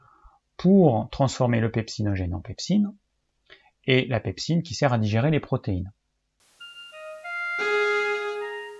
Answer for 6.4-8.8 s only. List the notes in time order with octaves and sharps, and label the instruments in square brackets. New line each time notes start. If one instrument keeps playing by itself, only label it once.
[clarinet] F6
D#5
F5
[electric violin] G#4
[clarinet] A#5